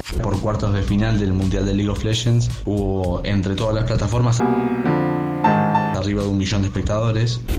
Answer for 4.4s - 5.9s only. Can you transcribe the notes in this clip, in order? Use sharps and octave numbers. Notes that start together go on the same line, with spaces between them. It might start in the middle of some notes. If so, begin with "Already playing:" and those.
Already playing: C2 B2 G3 A#3 G#5
F2 D3 F3
A1 G#2 D#3 G#3 A5
A5